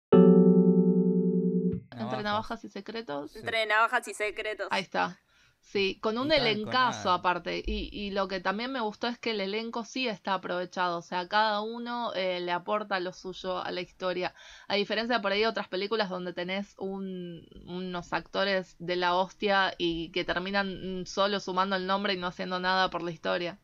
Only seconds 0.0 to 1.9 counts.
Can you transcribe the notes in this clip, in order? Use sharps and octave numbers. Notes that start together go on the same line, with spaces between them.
F3 F#3 B3 F#4 G4 A4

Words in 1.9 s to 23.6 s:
Entre Navajas. y secretos. Sí. Entre navajas y secretos. Ahí está. Sí, con un elencazo aparte. Y, y lo que también me gustó es que el elenco sí está aprovechado. O sea, cada uno eh, le aporta lo suyo a la historia. A diferencia de por ahí otras películas donde tenés un- unos actores de la hostia y que terminan mm, solo sumando el nombre y no haciendo nada por la historia.